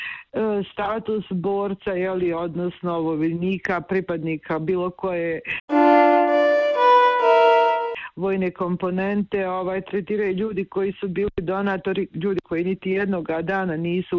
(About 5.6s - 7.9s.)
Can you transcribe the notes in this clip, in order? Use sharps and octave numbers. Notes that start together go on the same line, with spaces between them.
D4 F4
D5
B4
A#4 E5